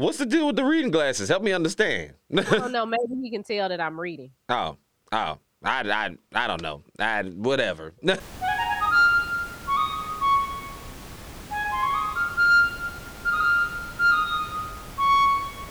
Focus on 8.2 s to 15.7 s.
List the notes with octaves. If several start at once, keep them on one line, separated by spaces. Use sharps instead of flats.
F#5
G#5
A#5
G#5
D#6
F6
C#6
D#6
C#6
G#5
C6
C#6
D#6
F6
F6
F6
D#6
F6
F6
D#6
C#6